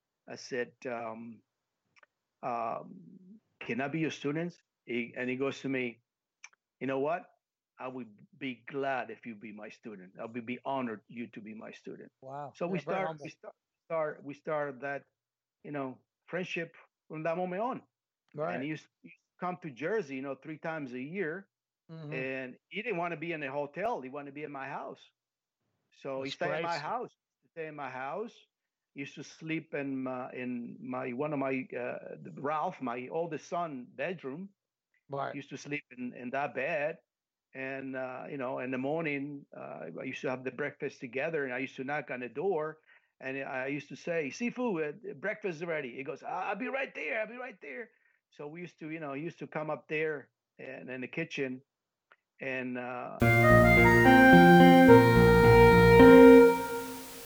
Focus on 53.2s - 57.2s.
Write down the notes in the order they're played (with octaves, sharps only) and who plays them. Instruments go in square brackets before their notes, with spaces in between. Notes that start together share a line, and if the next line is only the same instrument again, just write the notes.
[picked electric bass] A#2 [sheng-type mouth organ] F5
[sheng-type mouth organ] D#5
[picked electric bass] A#1
[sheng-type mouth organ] F5
[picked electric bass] A#2
[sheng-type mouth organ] A#5
[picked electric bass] C4 [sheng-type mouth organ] G5
[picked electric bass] F3
C4
[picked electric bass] A#2 [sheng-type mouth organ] A#4
[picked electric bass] A#1
A#1
A#1
C4